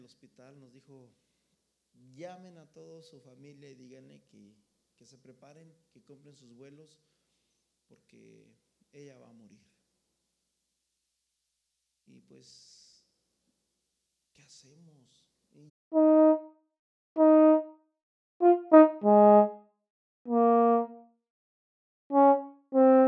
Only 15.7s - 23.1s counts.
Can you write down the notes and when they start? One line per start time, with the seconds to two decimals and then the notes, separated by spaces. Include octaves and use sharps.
15.94 D#4
17.18 D#4
18.42 F4
18.73 D#4
19.04 G#3
20.28 A#3
22.13 C#4
22.75 C4